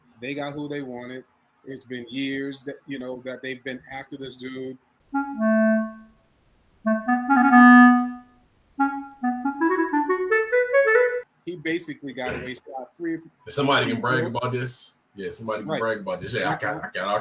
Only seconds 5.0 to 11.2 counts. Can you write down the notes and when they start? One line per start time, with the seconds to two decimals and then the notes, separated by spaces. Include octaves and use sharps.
5.14 C#4
5.35 A3
6.86 A3
7.08 B3
7.29 C#4
7.36 B3
7.43 C#4
7.51 B3
8.79 C#4
9.23 B3
9.44 C#4
9.61 E4
9.69 F#4
9.77 E4
9.93 D4
10.09 F#4
10.31 A4
10.52 B4
10.73 C#5
10.86 A4
10.95 B4